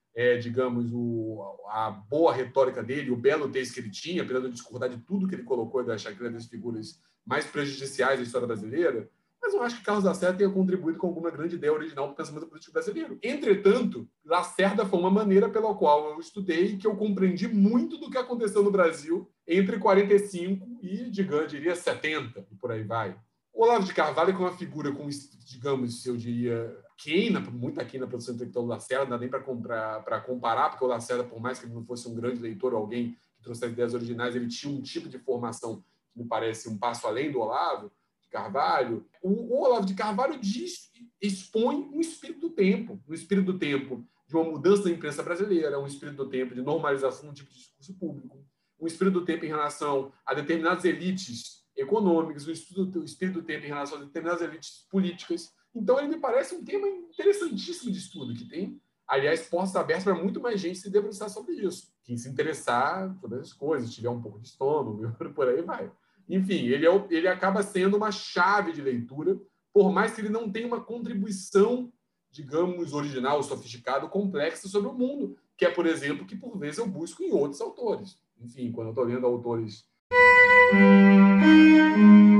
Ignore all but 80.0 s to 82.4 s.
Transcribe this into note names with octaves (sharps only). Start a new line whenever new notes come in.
B4
G3
D#4
G#3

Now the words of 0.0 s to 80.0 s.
é, digamos, o, a boa retórica dele, o belo texto que ele tinha, apesar de eu discordar de tudo que ele colocou da chacra das figuras mais prejudiciais da história brasileira, mas eu acho que Carlos Lacerda tenha contribuído com alguma grande ideia original do pensamento político brasileiro. Entretanto, Lacerda foi uma maneira pela qual eu estudei que eu compreendi muito do que aconteceu no Brasil entre 45 e, digamos, diria 70, e por aí vai. O Olavo de Carvalho é uma figura com, digamos, eu diria, queina, muito aqui na produção intelectual do Lacerda, não dá nem para comparar, porque o Lacerda, por mais que ele não fosse um grande leitor, alguém que trouxe as ideias originais, ele tinha um tipo de formação que me parece um passo além do Olavo Carvalho. O, o Olavo de Carvalho diz, expõe um espírito do tempo, um espírito do tempo de uma mudança da imprensa brasileira, um espírito do tempo de normalização de um tipo de discurso público, um espírito do tempo em relação a determinadas elites econômicas, um espírito, espírito do tempo em relação a determinadas elites políticas, então, ele me parece um tema interessantíssimo de estudo, que tem, aliás, portas abertas para muito mais gente se debruçar sobre isso. Quem se interessar por as coisas, tiver um pouco de estômago, por aí vai. Enfim, ele, é, ele acaba sendo uma chave de leitura, por mais que ele não tenha uma contribuição, digamos, original, sofisticada, complexa sobre o mundo, que é, por exemplo, que por vezes eu busco em outros autores. Enfim, quando eu estou lendo autores